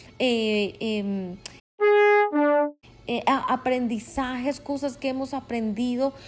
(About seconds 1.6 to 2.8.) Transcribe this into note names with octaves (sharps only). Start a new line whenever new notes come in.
G#4
D4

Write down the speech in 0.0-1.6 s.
Eh, em,